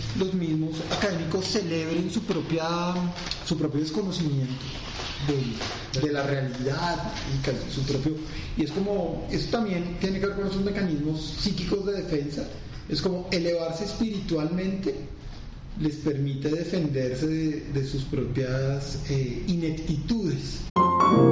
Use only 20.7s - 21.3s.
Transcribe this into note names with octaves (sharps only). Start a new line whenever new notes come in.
F2 C6
C#6
C3 E3 A#3